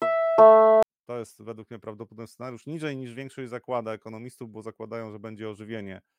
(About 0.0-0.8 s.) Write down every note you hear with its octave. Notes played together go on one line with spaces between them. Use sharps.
E5
A3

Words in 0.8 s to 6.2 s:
To jest według mnie prawdopodobny scenariusz. Niżej niż większość zakłada ekonomistów, bo zakładają, że będzie ożywienie